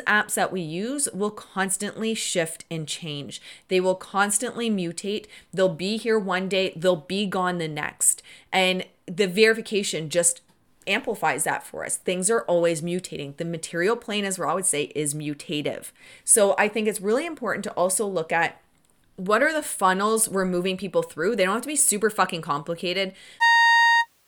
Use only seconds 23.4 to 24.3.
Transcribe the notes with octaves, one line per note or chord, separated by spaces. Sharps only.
A#5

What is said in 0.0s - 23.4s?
apps that we use will constantly shift and change. They will constantly mutate. They'll be here one day, they'll be gone the next. And the verification just amplifies that for us. Things are always mutating. The material plane, as Ra would say, is mutative. So I think it's really important to also look at what are the funnels we're moving people through? They don't have to be super fucking complicated.